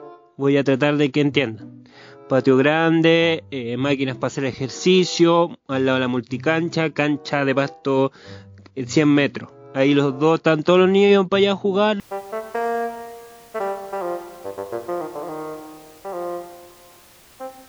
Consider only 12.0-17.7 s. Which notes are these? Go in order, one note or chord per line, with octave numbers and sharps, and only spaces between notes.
G3
A3
A#3
A3
G3
G3
F3
G2
G2
A#2
F3
D#3
D3
F3
D#3
G3
F3
C4